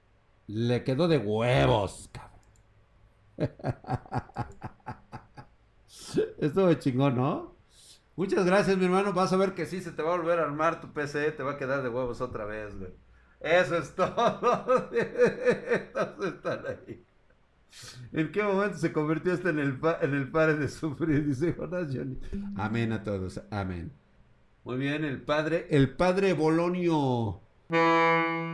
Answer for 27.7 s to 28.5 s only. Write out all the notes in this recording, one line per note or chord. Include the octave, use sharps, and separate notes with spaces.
E3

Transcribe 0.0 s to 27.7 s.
Le quedó de huevos, cabrón. Esto chingón, ¿no? Muchas gracias, mi hermano. Vas a ver que sí se te va a volver a armar tu PC. Te va a quedar de huevos otra vez, güey. Eso es todo. Entonces están ahí. ¿En qué momento se convirtió este en el, padre de sufrir? Dice. Amén a todos. Amén. Muy bien, el padre, el padre Bolonio